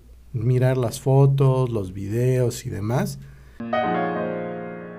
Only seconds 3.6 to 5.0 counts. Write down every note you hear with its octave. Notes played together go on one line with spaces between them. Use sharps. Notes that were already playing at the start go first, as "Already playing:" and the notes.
Already playing: A#2
D#5 F#5
F3 G#3 D#4 F#5
C#5 F5
A#2 C5 D#5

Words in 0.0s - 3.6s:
mirar las fotos, los videos y demás,